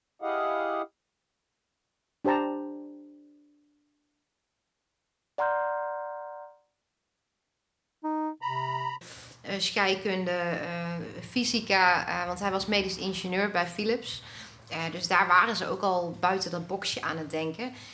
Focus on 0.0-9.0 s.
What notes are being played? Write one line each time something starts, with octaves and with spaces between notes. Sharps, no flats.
E4 G4 G#4 D#5 F5 F#5
D4 G4 C5 A5 A#5
D5 F#5 A#5 C6 F6 G6
D#4
C3 A#5 B5